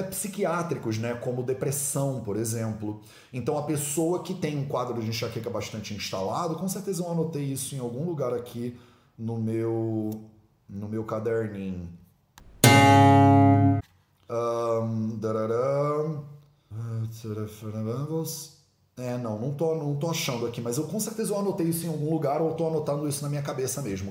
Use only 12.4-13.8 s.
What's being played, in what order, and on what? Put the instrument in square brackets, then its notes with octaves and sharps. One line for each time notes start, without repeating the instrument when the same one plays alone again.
[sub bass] G#2 [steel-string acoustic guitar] C#3